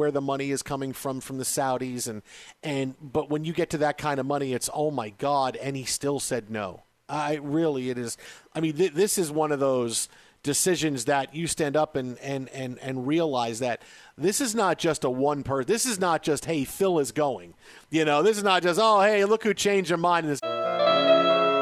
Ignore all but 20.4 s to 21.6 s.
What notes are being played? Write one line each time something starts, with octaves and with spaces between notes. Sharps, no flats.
A#2 E5
F3
D5
C#3 E5
F3 E5
C#3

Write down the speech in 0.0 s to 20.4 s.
where the money is coming from from the Saudis and and but when you get to that kind of money, it's oh my God, and he still said no. I really, it is. I mean, th- this is one of those decisions that you stand up and, and, and, and realize that this is not just a one per this is not just hey phil is going. You know this is not just oh hey look who changed their mind and is